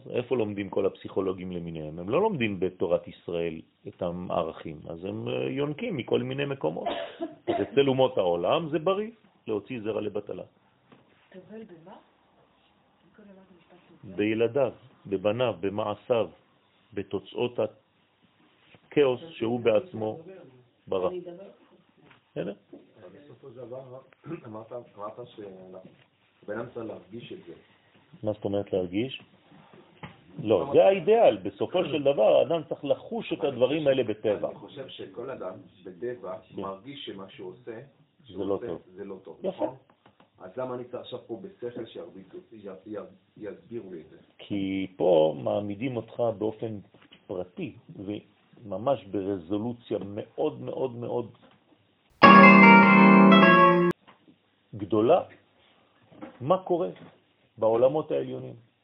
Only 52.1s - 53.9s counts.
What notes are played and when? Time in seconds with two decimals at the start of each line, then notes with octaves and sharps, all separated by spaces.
52.23 E3 G3 A#3 C#4 C#5
52.43 C5
52.63 A#4
52.83 E3 G3 A#3 C#4 C5
53.32 E5
53.42 F3 C#5